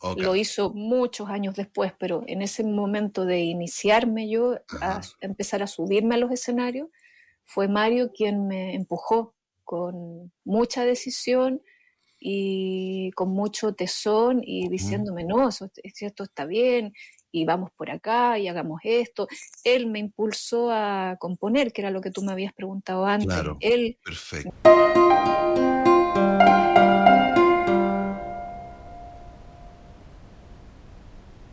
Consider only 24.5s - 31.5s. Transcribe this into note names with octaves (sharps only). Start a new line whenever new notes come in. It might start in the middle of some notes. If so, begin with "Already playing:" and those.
F4 D#5
F4
G5
F4
C4
F4
G3
F5
F4 G5
G3 F5
C4 F5
F4
G3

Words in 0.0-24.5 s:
Lo hizo muchos años después, pero en ese momento de iniciarme yo a empezar a subirme a los escenarios, fue Mario quien me empujó con mucha decisión, y con mucho tesón y diciéndome, no, esto, esto está bien y vamos por acá y hagamos esto. Él me impulsó a componer, que era lo que tú me habías preguntado antes. Él